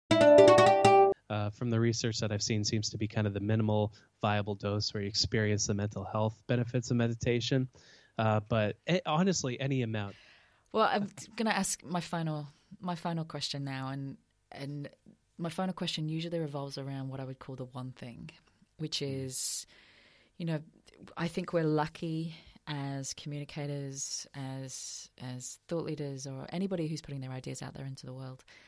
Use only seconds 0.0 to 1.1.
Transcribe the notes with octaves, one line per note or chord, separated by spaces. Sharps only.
E4
D4
G4
F#4
F#4
G4
G4